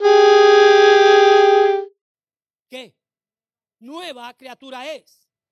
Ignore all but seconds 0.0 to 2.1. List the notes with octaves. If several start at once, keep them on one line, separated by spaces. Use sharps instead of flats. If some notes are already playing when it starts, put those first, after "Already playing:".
G4 G#4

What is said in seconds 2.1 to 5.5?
¿qué? Nueva criatura es.